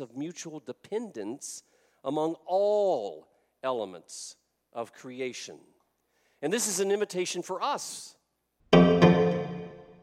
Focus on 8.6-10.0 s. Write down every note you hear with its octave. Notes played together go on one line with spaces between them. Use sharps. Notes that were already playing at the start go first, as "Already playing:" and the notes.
F2 G4
D3 F3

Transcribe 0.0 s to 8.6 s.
of mutual dependence among all elements of creation. And this is an invitation for us